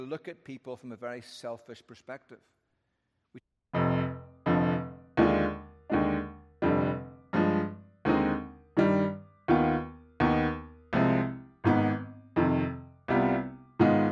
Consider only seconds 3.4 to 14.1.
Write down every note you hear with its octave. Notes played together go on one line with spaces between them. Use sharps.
F1 F2 C3
F1 F2 D3 F3
D#2 D3 G#3 D4 F4
D#2 D3 G#3 D4
F1 F2 D3 G3
G2 F3 G#3
D#2 D3 G#3 C4 D#4
G2 D#3 G3
D#2 D#3 B3 F4
D#2 D#3 B3 D#4
C2 C3 F3 G#3 C4
G#1 G#2 D#3 B3
F2 C3 D#3
C2 C3 G3 B3 F4
G#2 D#3 G#3 B3 F4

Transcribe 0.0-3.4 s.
look at people from a very selfish perspective. We